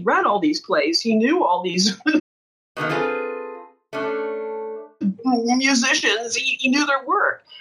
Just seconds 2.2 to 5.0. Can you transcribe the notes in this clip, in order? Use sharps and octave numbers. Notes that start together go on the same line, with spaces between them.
B2 D3 D#3 A#3
C4 F4 G#4 A4 B4
A3 C#4 D4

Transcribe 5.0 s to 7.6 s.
musicians, he, he knew their work.